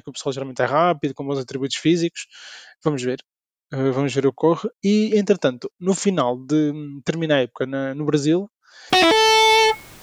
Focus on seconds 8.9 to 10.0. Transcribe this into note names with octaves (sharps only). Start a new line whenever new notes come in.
F#4
E4
A4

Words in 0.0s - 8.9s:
que o pessoal geralmente é rápido, com bons atributos físicos. Vamos ver. Uh, vamos ver o que corre. E, entretanto, no final de terminar a época na, no Brasil,